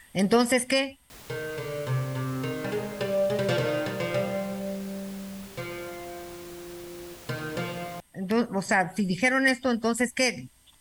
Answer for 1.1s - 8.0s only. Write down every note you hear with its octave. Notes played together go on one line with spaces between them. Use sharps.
D#3
D3
C3
C3
D#3
G3
G#3
G3
G#3
G3
F3
D#3
G3
F3
G3
F3
D#3
F3